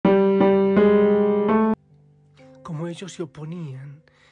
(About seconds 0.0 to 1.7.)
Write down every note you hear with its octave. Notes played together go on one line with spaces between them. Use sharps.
G3
G3
G#3
A3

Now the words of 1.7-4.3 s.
Como ellos se oponían